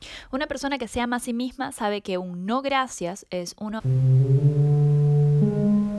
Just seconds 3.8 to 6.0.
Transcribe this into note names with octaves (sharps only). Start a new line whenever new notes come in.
C3
C3
C#3
D3
G#3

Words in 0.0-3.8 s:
Una persona que se ama a sí misma sabe que un no gracias es una